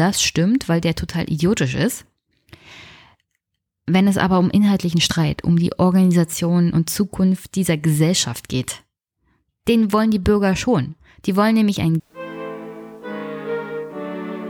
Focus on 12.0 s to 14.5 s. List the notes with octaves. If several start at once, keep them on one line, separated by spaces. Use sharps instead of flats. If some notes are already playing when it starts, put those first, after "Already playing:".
E3 A3 C4 C5
D#3 G#3 C#4 B4
A#4
F#3 A3 D4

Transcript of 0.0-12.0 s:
das stimmt, weil der total idiotisch ist. Wenn es aber um inhaltlichen Streit, um die Organisation und Zukunft dieser Gesellschaft geht, den wollen die Bürger schon. Die wollen nämlich ein